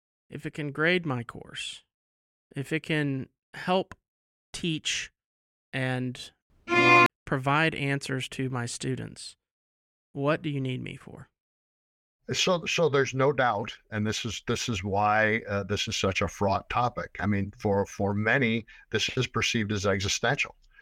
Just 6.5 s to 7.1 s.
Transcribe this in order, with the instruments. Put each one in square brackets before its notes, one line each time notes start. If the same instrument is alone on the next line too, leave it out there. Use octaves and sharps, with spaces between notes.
[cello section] B2 B3 D4 F4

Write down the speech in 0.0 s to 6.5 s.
if it can grade my course, if it can help teach and